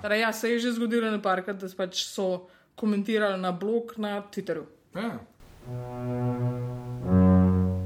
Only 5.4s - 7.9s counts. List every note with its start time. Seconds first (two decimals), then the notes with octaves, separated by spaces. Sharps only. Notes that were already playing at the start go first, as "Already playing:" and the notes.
5.63 B2
7.05 F#2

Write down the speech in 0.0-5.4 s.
Torej, ja, se je že zgodilo na parkrat, da pač so komentirali na blog na Twitterju. Ja,